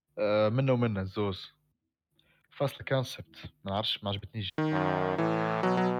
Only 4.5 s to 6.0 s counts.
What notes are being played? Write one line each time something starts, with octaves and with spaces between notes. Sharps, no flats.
D#3
F#2
A2 E3
B2 F#3
F#3